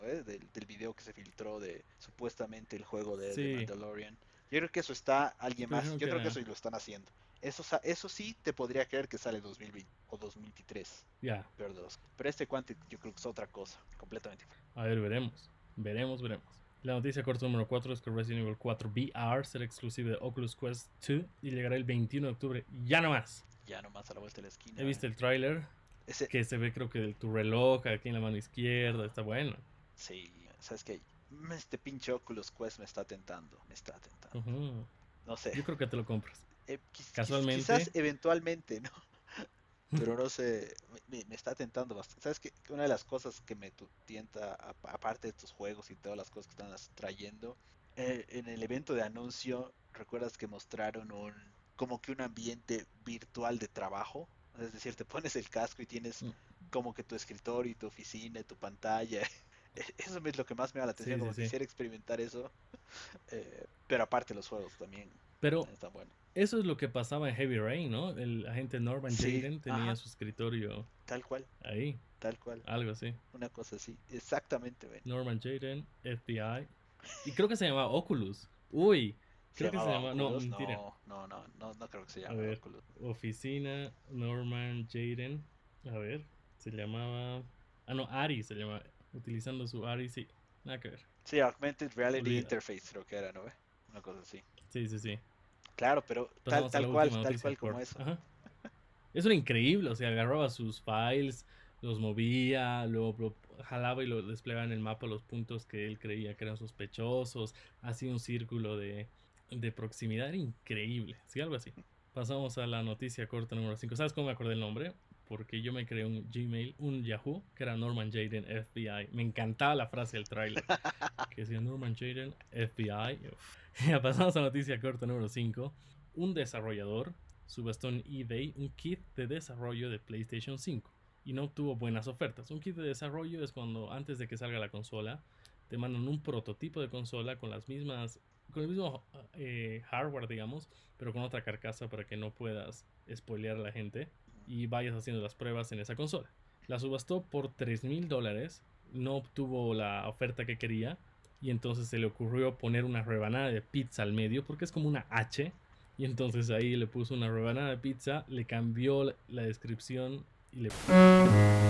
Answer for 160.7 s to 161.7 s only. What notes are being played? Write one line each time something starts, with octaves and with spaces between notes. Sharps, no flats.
F#3
G#2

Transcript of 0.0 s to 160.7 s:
¿Eh? Del, del video que se filtró de supuestamente el juego de, de. Mandalorian. Yo creo que eso está alguien más. Yo creo que eso lo están haciendo. Eso, eso sí te podría creer que sale 2020 o 2023. Ya, dos. Pero este Quantic yo creo que es otra cosa, completamente a ver, veremos. Veremos, veremos. La noticia corta número 4 es que Resident Evil 4 VR será exclusivo de Oculus Quest 2 y llegará el 21 de octubre. Ya no más. Ya nomás a la vuelta de la esquina. ¿Ya viste el tráiler? Ese, Que se ve creo que de tu reloj aquí en la mano izquierda. Está bueno. sí, sabes que este pinche Oculus Quest me está tentando, me está tentando. No sé. Yo creo que te lo compras. Eh, quiz- Casualmente. Quizás eventualmente, ¿no? Pero no sé, me, me está tentando bastante. ¿Sabes qué? Que Una de las cosas que me tienta, aparte de estos juegos y todas las cosas que están trayendo, eh, en el evento de anuncio, ¿recuerdas que mostraron un como que un ambiente virtual de trabajo? Es decir, te pones el casco y tienes Mm. como que tu escritorio y tu oficina y tu pantalla. Eso es lo que más me llama la atención, Sí, como sí. quisiera experimentar eso. Eh, pero aparte los juegos también Pero están buenos. eso es lo que pasaba en Heavy Rain, ¿no? El agente Norman Jaden tenía ajá. su escritorio Tal cual, ahí. tal cual. Algo así. Una cosa así. Exactamente, ven. Norman Jaden, FBI. Y creo que se llamaba Oculus. Uy, creo que se llamaba llama. No, mentira. No, no, no, no, no creo que se A llame ver. Oculus. Oficina Norman Jaden. A ver, se llamaba. Ah, no, Ari se llama. Utilizando su Ari, sí. Nada que ver. Sí, Augmented Reality Olvida. Interface creo que era, ¿no? Una cosa así. Sí, sí, sí. Claro, pero tal, cual, tal cual como eso. Ajá. Eso era increíble, o sea, agarraba sus files, los movía, lo, lo jalaba y lo desplegaba en el mapa los puntos que él creía que eran sospechosos, hacía un círculo de, de proximidad, era increíble, sí, algo así. Pasamos a la noticia corta número 5. ¿Sabes cómo me acordé el nombre? Porque yo me creé un Gmail, un Yahoo, que era Norman Jaden FBI. Me encantaba la frase del trailer. que decía Norman Jaden FBI. Ya pasamos a noticia corta número 5. Un desarrollador subastó en eBay un kit de desarrollo de PlayStation 5 y no obtuvo buenas ofertas. Un kit de desarrollo es cuando antes de que salga la consola te mandan un prototipo de consola con las mismas con el mismo eh, hardware digamos pero con otra carcasa para que no puedas spoilear a la gente y vayas haciendo las pruebas en esa consola. La subastó por 3 mil dólares no obtuvo la oferta que quería y entonces se le ocurrió poner una rebanada de pizza al medio porque es como una H y entonces ahí le puso una rebanada de pizza le cambió la- descripción y le